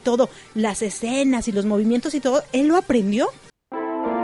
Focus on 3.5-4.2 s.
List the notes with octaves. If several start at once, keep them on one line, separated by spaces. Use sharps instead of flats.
C4 E4 A4
A#3 F4 A#4 D5 F5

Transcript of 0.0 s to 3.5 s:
todo, las escenas y los movimientos y todo, él lo aprendió.